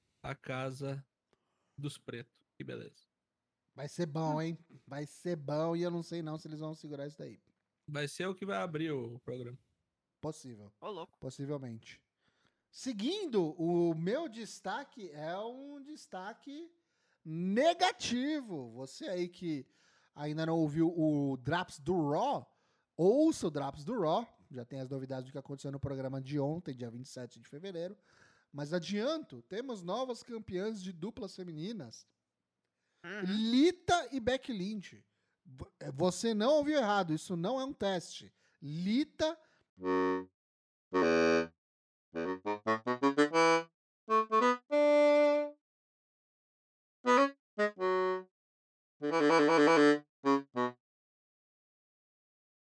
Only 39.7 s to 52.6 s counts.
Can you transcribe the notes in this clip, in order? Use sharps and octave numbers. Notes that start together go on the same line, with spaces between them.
F#2
F#2
E2
E2
F#2
G#2
A2
B2
C#3
D3
E3
A3
A3
B3
D4
B3
C#4
G#3
F#3
D3
E3
D3
E3
D3
E3
D3
E3
D3
C#3
B2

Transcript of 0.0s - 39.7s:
a Casa dos Pretos. Que beleza. Vai ser bom, hein? Vai ser bom e eu não sei não se eles vão segurar isso daí. Vai ser o que vai abrir o programa. Possível. Ô, louco. Possivelmente. Seguindo, o meu destaque é um destaque negativo. Você aí que ainda não ouviu o Drops do Raw, ouça o Drops do Raw. Já tem as novidades do que aconteceu no programa de ontem, dia 27 de fevereiro. Mas adianto, temos novas campeãs de duplas femininas. Uhum. Lita e Becky Lynch. é, você não ouviu errado, isso não é um teste. Lita